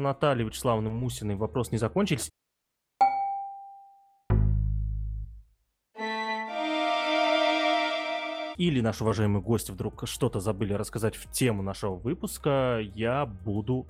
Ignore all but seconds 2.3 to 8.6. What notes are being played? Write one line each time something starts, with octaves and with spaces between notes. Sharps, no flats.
G5
G#1
A3 B6
D#4 E5 F5 D6